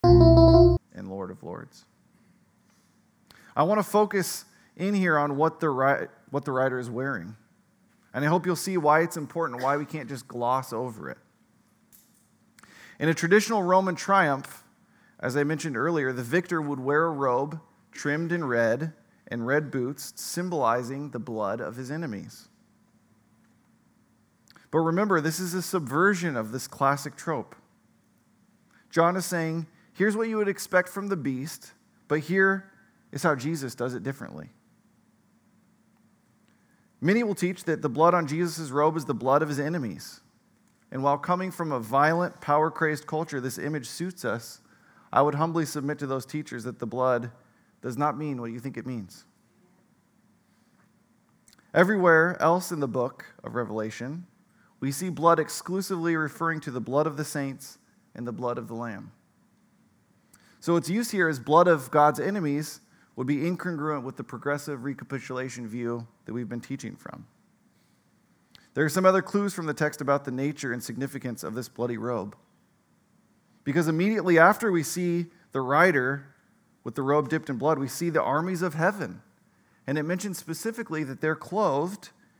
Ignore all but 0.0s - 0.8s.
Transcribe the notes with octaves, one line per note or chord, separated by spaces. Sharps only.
C2 B2 F4
E4
E4
E4
F4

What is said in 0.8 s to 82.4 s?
and Lord of Lords. I want to focus in here on what the, what the rider is wearing. And I hope you'll see why it's important, why we can't just gloss over it. In a traditional Roman triumph, as I mentioned earlier, the victor would wear a robe trimmed in red and red boots, symbolizing the blood of his enemies. But remember, this is a subversion of this classic trope. John is saying, here's what you would expect from the beast, but here is how Jesus does it differently. Many will teach that the blood on Jesus' robe is the blood of his enemies. And while coming from a violent, power crazed culture, this image suits us, I would humbly submit to those teachers that the blood does not mean what you think it means. Everywhere else in the book of Revelation, we see blood exclusively referring to the blood of the saints and the blood of the Lamb. So its use here as blood of God's enemies would be incongruent with the progressive recapitulation view that we've been teaching from. There are some other clues from the text about the nature and significance of this bloody robe. Because immediately after we see the rider with the robe dipped in blood, we see the armies of heaven. And it mentions specifically that they're clothed